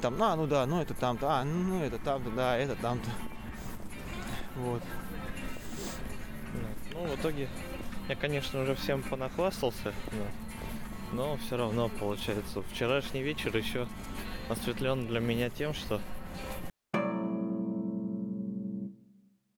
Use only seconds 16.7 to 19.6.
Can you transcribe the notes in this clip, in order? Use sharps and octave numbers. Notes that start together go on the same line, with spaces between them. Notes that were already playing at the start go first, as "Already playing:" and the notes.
C2 A2 F#3 D5